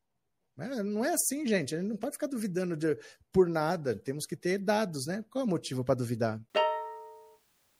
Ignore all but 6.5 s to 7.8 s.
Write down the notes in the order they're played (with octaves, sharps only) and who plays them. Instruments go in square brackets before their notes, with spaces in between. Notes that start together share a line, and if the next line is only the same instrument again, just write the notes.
[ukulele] A4 D#5 A#5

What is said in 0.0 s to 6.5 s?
É, não é assim, gente. A gente não pode ficar duvidando de, por nada. Temos que ter dados, né? Qual é o motivo para duvidar?